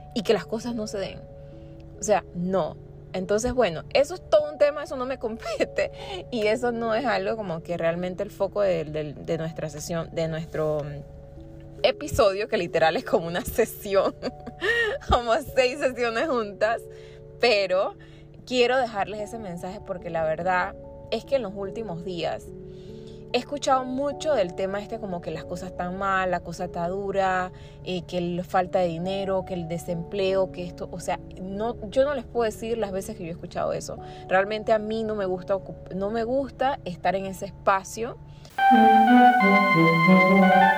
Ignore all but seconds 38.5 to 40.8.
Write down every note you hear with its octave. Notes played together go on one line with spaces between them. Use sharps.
G5
B3
A3 G5
B3 F#5
G3 C6
E3
F#3
G3
F#3 F#5
G5
A5